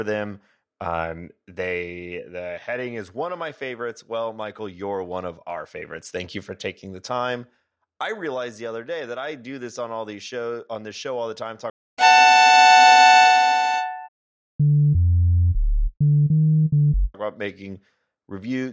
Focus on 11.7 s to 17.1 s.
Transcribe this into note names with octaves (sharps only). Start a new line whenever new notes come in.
F#5 A5
D3
F2
D1
D3
D#3
D3
F#1